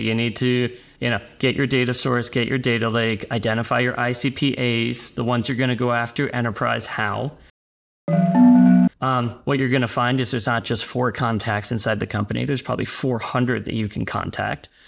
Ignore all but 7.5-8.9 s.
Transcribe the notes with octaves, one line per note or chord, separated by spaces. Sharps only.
E3
F#3
B3
F#3
F#3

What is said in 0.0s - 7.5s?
You need to, you know, get your data source, get your data lake, identify your ICPAs, the ones you're going to go after, enterprise, how.